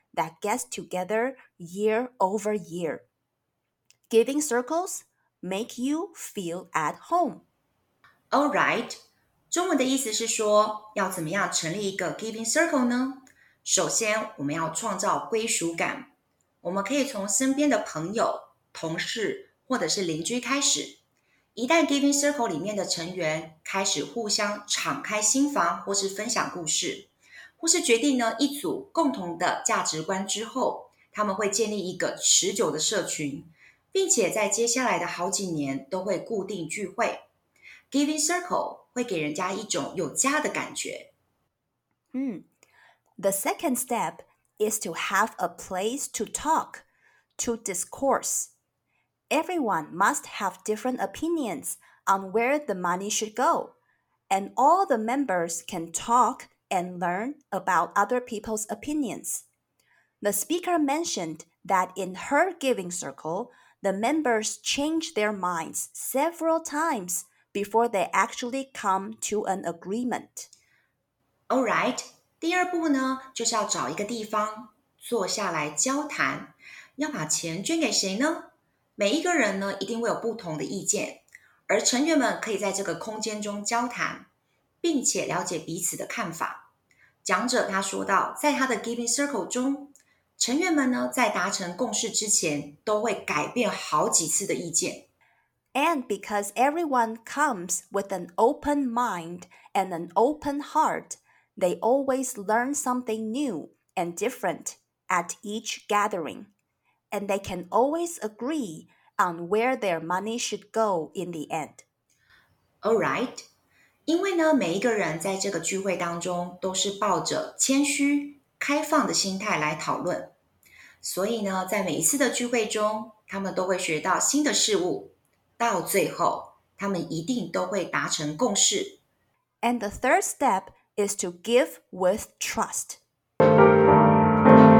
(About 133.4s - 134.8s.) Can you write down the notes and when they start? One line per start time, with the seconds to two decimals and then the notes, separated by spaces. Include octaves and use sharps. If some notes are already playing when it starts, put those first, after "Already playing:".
Already playing: G2 D#3 A3 A4 C5
133.58 G4 A#4
133.87 G2 D#3 A3
134.45 G2 D#3 A3 C4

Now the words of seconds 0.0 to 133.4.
that gets together year over year. Giving circles make you feel at home. All right，中文的意思是说，要怎么样成立一个 Giving Circle 呢？首先，我们要创造归属感。我们可以从身边的朋友、同事或者是邻居开始。一旦 Giving Circle 里面的成员开始互相敞开心房，或是分享故事，或是决定呢一组共同的价值观之后，他们会建立一个持久的社群，并且在接下来的好几年都会固定聚会。Giving Circle 会给人家一种有家的感觉。嗯，The second step is to have a place to talk, to discourse. Everyone must have different opinions on where the money should go, and all the members can talk and learn about other people's opinions. The speaker mentioned that in her giving circle, the members change their minds several times before they actually come to an agreement. All right，第二步呢，就是要找一个地方坐下来交谈。要把钱捐给谁呢？每一个人呢，一定会有不同的意见，而成员们可以在这个空间中交谈，并且了解彼此的看法。讲者他说到，在他的 Giving Circle 中，成员们呢，在达成共识之前，都会改变好几次的意见。And because everyone comes with an open mind and an open heart, they always learn something new and different at each gathering and they can always agree on where their money should go in the end. All right. 因为呢，每一个人在这个聚会当中都是抱着谦虚、开放的心态来讨论，所以呢，在每一次的聚会中，他们都会学到新的事物，到最后，他们一定都会达成共识。And the third step is to give with trust.